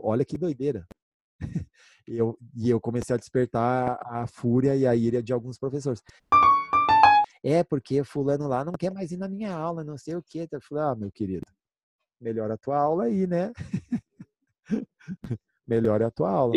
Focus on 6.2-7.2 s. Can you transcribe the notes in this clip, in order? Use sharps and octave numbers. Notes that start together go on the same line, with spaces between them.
D6
C#6
D6
A5
G#5